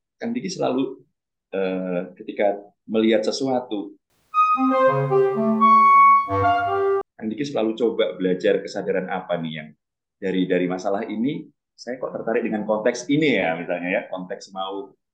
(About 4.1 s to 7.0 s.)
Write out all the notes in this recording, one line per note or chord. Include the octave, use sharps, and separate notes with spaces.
D#6
C4
C5
C#3
G4
A3
C#6
G2
F5
G4